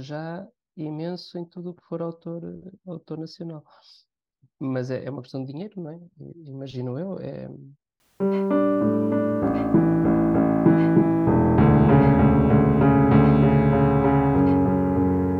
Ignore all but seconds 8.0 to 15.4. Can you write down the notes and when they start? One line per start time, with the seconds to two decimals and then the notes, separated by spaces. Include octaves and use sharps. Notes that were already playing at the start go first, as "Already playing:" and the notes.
8.20 G3
8.51 D4
8.81 A2
9.12 D4
9.42 A1
9.74 E3
10.05 A1
10.34 A1
10.66 E3
10.96 E3
11.27 E1
11.58 D2
11.89 C#3
12.19 D2
12.50 D2
12.81 C#3
13.11 D2
13.42 C#3
13.73 C#3
14.04 C#3
14.35 F#2
14.65 F#2
14.96 F#2